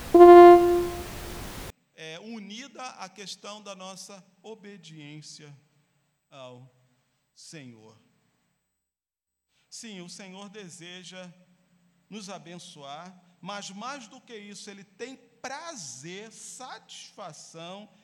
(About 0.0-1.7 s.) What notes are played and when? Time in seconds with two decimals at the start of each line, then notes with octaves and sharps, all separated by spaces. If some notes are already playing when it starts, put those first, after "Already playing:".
0.15 F4